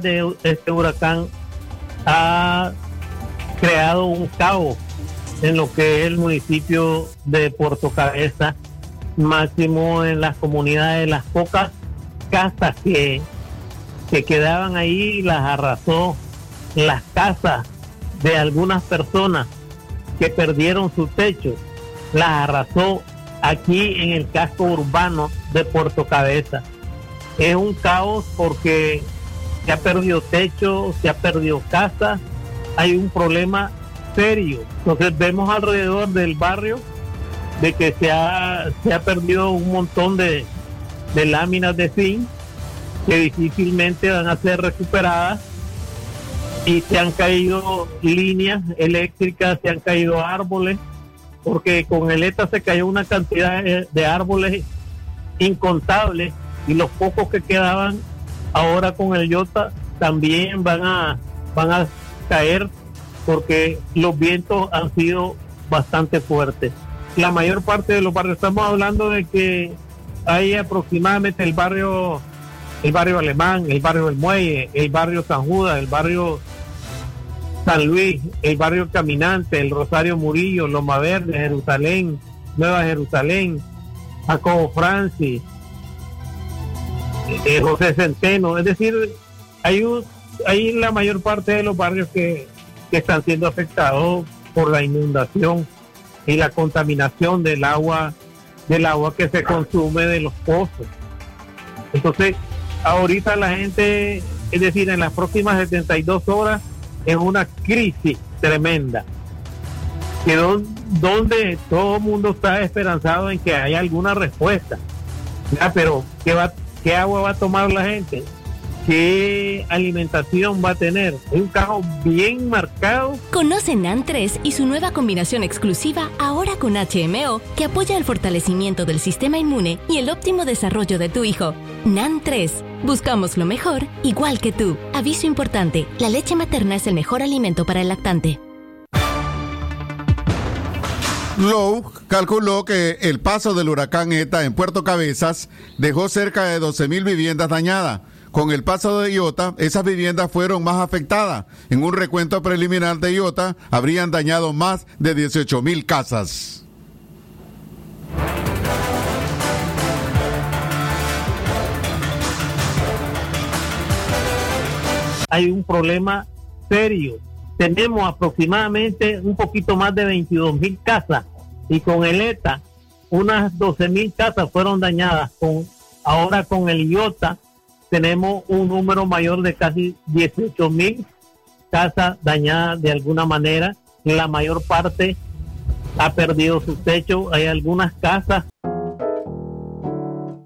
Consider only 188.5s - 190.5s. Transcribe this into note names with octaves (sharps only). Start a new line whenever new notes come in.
E2 F3 G#4 F5
D#4 G#4 A4 B4 D#5 E5
D#1
D3 F#3 E4 A4